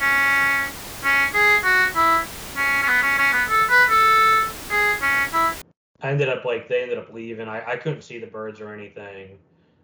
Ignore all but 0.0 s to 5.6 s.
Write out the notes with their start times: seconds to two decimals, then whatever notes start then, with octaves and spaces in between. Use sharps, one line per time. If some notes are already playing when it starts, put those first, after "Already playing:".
Already playing: C#4
1.04 C#4
1.35 G#4
1.64 F#4
1.96 E4
2.57 C#4
2.83 C#4
2.88 B3
3.03 C#4
3.19 C#4
3.33 B3
3.49 A4
3.70 B4
3.90 A4
4.71 G#4
5.02 C#4
5.33 E4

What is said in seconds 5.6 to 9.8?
I ended up like they ended up leaving. I, I couldn't see the birds or anything,